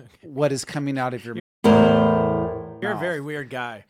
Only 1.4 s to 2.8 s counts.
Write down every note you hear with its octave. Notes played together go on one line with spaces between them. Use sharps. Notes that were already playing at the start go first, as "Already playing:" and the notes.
E2 A2 A#4 C5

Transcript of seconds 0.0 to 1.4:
what is coming out of your mouth.